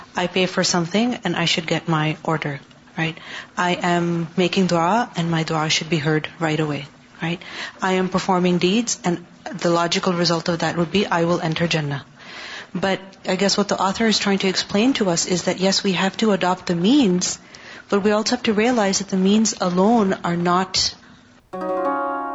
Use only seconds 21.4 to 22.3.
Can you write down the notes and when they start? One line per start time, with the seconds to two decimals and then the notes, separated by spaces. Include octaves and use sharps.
21.53 F#3
21.61 D#4
21.69 F#3
21.77 F4
21.85 C#4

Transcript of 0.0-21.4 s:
I pay for something and I should get my order, right? I am making dua and my dua should be heard right away, right? I am performing deeds and the logical result of that would be I will enter Jannah, but I ta'ala gives yes have